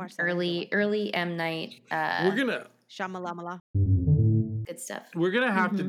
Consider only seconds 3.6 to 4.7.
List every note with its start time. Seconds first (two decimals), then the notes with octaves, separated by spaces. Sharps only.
3.75 G2
3.85 F#2
3.96 F2
4.07 D3
4.18 A2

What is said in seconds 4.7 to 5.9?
good stuff. we're gonna have to Mhm.